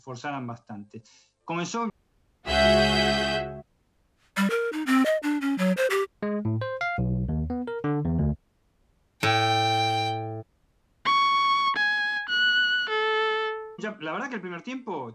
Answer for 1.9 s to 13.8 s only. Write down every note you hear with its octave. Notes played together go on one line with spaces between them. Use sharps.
C#2 F#4 G#4 E5 G6
G3
A#4
D#4
C4
D#5
D4
C#4
F#3
C5
G4
G#3
A2
C5
F5
B1
D#2
B3
A#4
D3
E2
D2
A2 G5
C#6
G#5
F#6
A4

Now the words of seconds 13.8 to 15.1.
ya, la verdad que el primer tiempo,